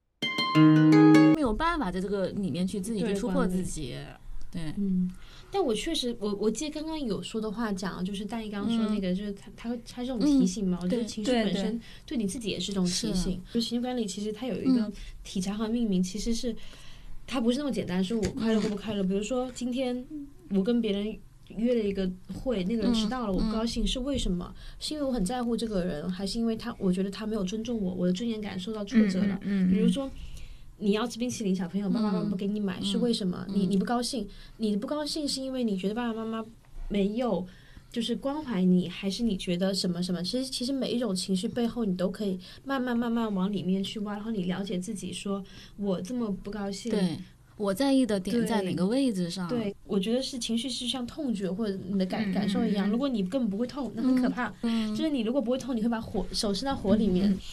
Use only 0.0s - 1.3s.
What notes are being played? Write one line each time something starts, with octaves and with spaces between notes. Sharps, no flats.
C6
C6
D#3
B4
G#4
C#5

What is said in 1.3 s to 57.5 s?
没有办法在这个里面去自己去突破自己，对，嗯，但我确实，我我记得刚刚有说的话讲，就是大一刚刚说那个，就是他他会他这种提醒嘛，我觉得情绪本身对你自己也是一种提醒。就情绪管理，其实它有一个嗯体察和命名，其实是它不是那么简单，说我快乐或不快乐。比如说今天我跟别人。约了一个会，那个人迟到了，我不高兴，是为什么？是因为我很在乎这个人，还是因为他我觉得他没有尊重我，我的尊严感受到挫折了？嗯比如说，你要吃冰淇淋，小朋友爸爸妈妈不给你买，是为什么？你你不高兴，你不高兴是因为你觉得爸爸妈妈没有就是关怀你，还是你觉得什么什么？其实其实每一种情绪背后，你都可以慢慢慢慢往里面去挖，然后你了解自己，说我这么不高兴，对，我在意的点在哪个位置上？对，我觉得是情绪是像痛觉或者你的感嗯感受一样。如果你根本不会痛，那很可怕。嗯就是你如果不会痛，你会把火手伸到火里面。